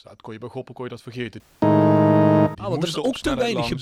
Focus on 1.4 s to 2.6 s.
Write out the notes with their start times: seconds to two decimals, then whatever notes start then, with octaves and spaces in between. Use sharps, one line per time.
1.62 A2 D#3 G#3 D#4